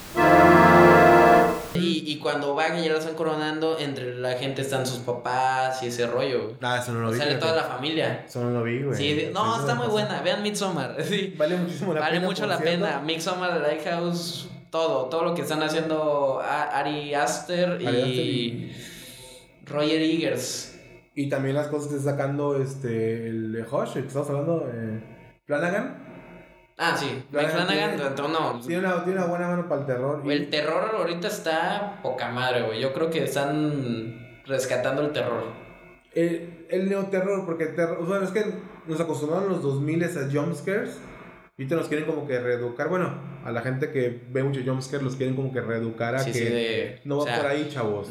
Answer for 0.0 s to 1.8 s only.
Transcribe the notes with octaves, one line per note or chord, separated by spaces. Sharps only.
F2 D#3 E3 A#3 F4 E5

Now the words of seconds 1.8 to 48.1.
Y, y cuando van y ya la están coronando, entre la gente están sus papás y ese rollo. Ah, eso no lo vi. Sale toda la familia. Eso no lo vi, güey. Sí, no, Eso está muy buena. Vean Midsommar. Sí. Vale muchísimo la Vale pena. mucho por la cierto. pena. Midsommar, The Lighthouse, todo. Todo lo que están haciendo A- Ari Aster y, Ari Aster y- Roger Eggers. Y también las cosas que está sacando este, el de Hush, el que estamos hablando, eh, Flanagan. Ah, sí. Flanagan Flanagan, tiene- entonces, no. Tiene una, tiene una buena mano para el terror. y- El terror ahorita está poca madre, güey. Yo creo que están rescatando el terror. El, el neoterror, porque el terror, o sea, es que nos acostumbraron los 2000 a jumpscares. Y ahorita nos quieren como que reeducar. Bueno, a la gente que ve mucho jumpscares los quieren como que reeducar a Sí, que sí, de. no va o sea, por ahí, chavos.